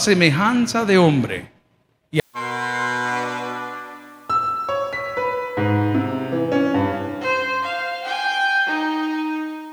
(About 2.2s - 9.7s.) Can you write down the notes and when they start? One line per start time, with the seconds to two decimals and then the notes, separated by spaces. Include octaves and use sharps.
2.36 B2 A#4 C6
3.04 D4
4.30 E6
4.69 C#5
4.93 B6
5.17 B4
5.57 G#2
5.94 C3
6.32 E3
6.52 C#4
6.74 G2
7.21 C5
7.62 F5
8.04 G5 G#5
8.66 D#4